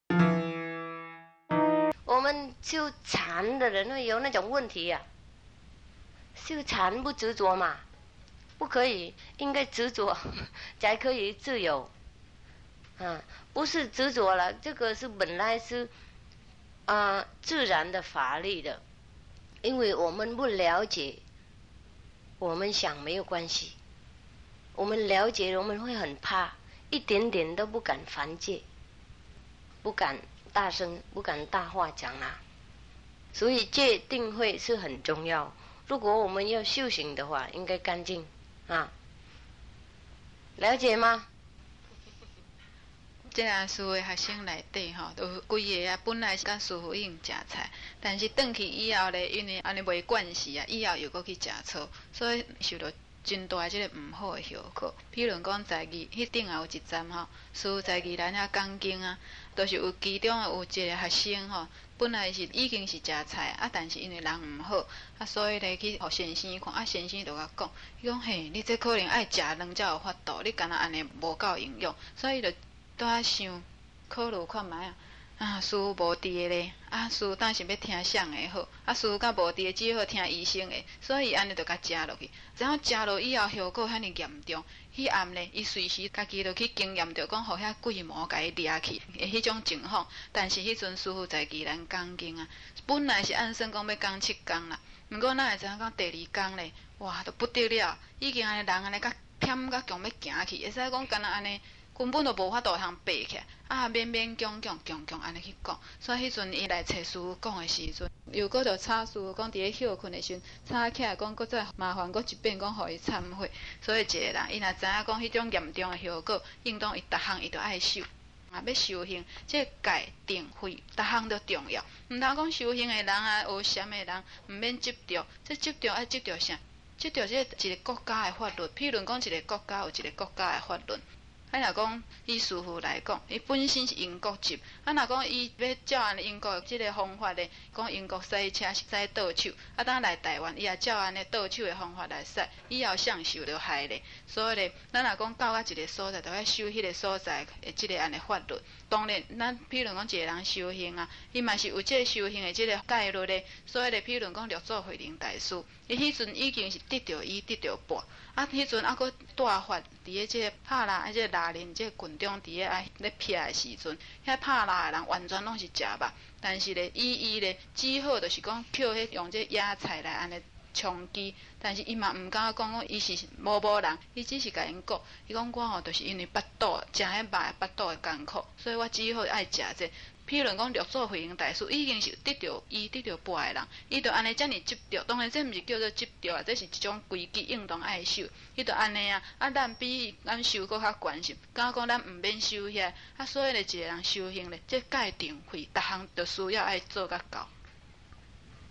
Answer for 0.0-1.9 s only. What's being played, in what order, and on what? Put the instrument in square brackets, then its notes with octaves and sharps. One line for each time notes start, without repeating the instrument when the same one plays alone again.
[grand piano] F3
E3
[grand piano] E3 [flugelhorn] D#4